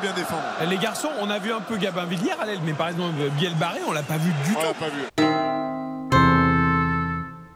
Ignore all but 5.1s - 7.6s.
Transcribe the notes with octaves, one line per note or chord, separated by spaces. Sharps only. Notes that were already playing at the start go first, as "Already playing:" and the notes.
D#3 C4 E5
E2 C3 A4 C5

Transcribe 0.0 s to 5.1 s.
bien défendre. Les garçons, on a vu un peu Gabin Villiers à l'aile, mais par exemple Biel Barré, on l'a pas vu du tout. Pas vu.